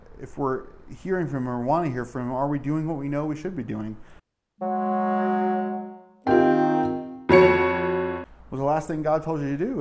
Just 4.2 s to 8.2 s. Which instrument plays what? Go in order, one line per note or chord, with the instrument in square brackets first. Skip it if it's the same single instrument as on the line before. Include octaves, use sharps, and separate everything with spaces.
[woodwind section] F#3 G#3
[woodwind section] D#3 C4 [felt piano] F4 G4 G5
[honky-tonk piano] F2 F#4 C#5 C#7